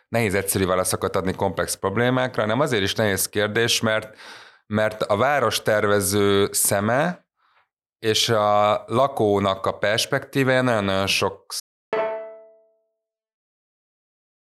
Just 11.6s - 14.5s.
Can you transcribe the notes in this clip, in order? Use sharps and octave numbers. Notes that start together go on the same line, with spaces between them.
A4 E5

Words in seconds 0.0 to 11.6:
nehéz egyszerű válaszokat adni komplex problémákra, hanem azért is nehéz kérdés, mert, mert a város tervező szeme és a lakónak a perspektívája nagyon-nagyon sok